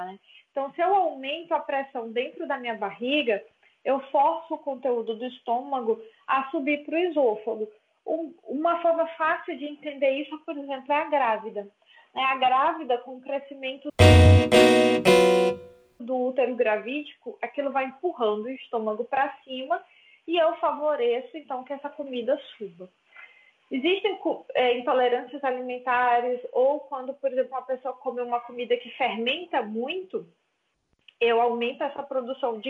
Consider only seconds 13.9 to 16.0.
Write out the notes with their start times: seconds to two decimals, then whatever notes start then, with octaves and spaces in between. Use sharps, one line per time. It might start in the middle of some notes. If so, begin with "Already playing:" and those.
13.99 F#2 B2 A#3 D#4 F#4
14.12 F2
14.25 F#2
14.52 B2 A#3 D#4 F#4
15.06 F#3 B3 F4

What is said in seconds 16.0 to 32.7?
do útero gravídico, aquilo vai empurrando o estômago para cima e eu favoreço, então, que essa comida suba. Existem é, intolerâncias alimentares ou quando, por exemplo, uma pessoa come uma comida que fermenta muito, eu aumento essa produção de